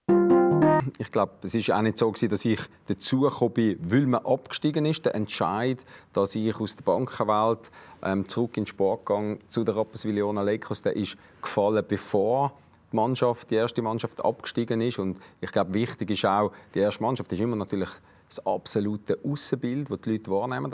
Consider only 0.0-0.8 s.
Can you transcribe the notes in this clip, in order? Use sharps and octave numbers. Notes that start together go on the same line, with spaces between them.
G3 F4
C4 F4
D#3
D#4